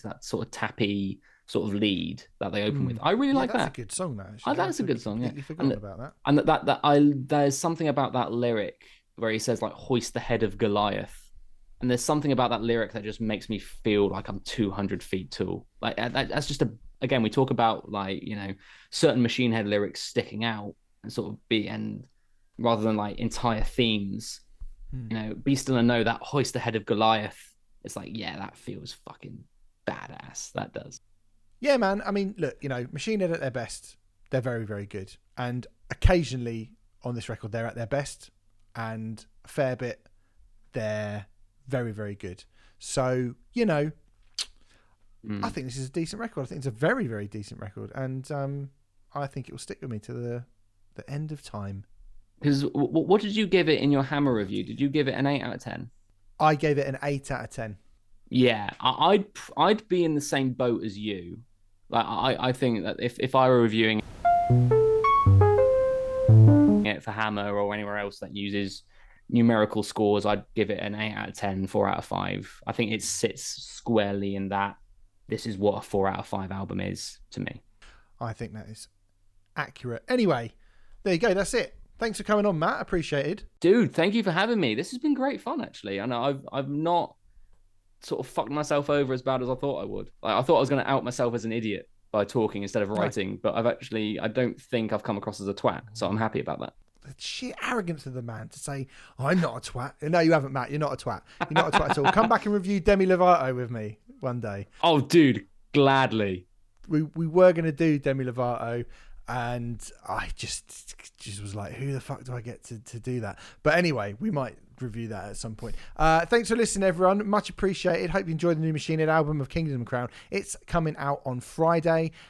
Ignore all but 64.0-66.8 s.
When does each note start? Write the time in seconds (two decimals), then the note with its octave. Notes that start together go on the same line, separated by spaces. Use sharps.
64.25 F5
64.50 B2
64.71 A4
65.04 C#6
65.26 G2
65.41 G#4
65.58 C5
66.29 A2
66.47 D4
66.68 G#3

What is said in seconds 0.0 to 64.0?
that sort of tappy sort of lead that they open Mm. with, I really Yeah, like that's that. That's a good song. That Oh, actually. that's a good song, yeah. Forgotten And- about that. And that, that that I there's something about that lyric where he says like hoist the head of Goliath. And there's something about that lyric that just makes me feel like I'm 200 feet tall. Like that, that- that's just a again we talk about like you know certain Machine Head lyrics sticking out and sort of be and rather than like entire themes. Hmm. You know, be still and know that hoist the head of Goliath. It's like yeah, that feels fucking badass. That does. Yeah, man. I mean, look, you know, Machine Head at their best, they're very, very good. And occasionally on this record, they're at their best, and a fair bit, they're very, very good. So, you know, Mm. I think this is a decent record. I think it's a very, very decent record, and um, I think it will stick with me to the the end of time. Because w- what did you give it in your Hammer review? Did you give it an eight out of ten? I gave it an eight out of ten. Yeah, I- I'd I'd be in the same boat as you. Like I I think that if if I were reviewing